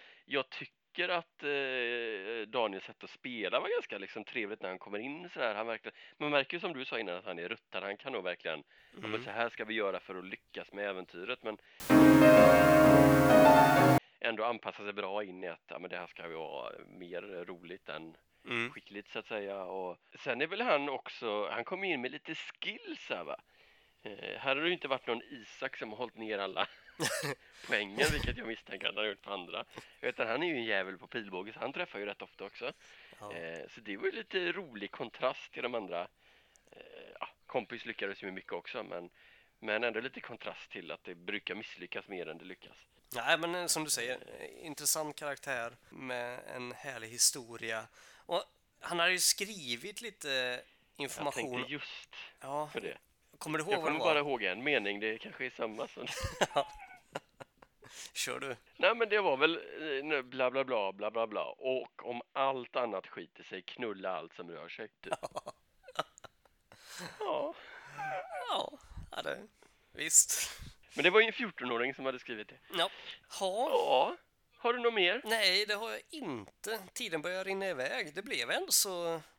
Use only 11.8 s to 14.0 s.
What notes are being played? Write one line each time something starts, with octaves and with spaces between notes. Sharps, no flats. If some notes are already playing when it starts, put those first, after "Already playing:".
D#2 C#3 A3 C4 D#4
C5 D#5
D#2 C#3 A3 C#5 F5
D#2 C#3 A3
D#2 C#3 A3 D#5 F#5
F5 A5
A5
D#5 F#5
C3 D#3 C#5 F5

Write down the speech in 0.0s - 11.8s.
jag tycker att eh, Daniels sätt att spela var ganska liksom trevligt när han kommer in sådär. Han verkligen, man märker ju som du sa innan att han är ruttad. Han kan nog verkligen, ja, men så här ska vi göra för att lyckas med äventyret men